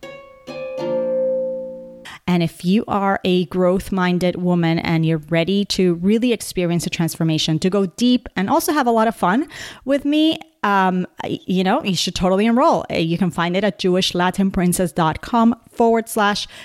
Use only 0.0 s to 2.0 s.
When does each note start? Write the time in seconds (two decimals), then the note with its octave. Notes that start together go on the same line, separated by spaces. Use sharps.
0.03 C#5
0.47 C4 D5 G#5
0.78 F3 A#3 D4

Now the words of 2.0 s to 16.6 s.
And if you are a growth minded woman and you're ready to really experience a transformation, to go deep and also have a lot of fun with me, um, you know, you should totally enroll. Uh, you can find it at jewishlatinprincess.com forward slash